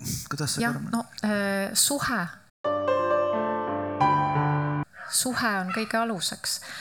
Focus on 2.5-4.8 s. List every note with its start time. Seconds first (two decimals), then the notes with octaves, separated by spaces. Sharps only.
2.64 G2 D5
2.88 C5
2.99 F3
3.10 D5
3.33 A3
3.67 G2
4.00 D2 G5 B5
4.35 D3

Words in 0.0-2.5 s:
kuidas see? jah, no suhe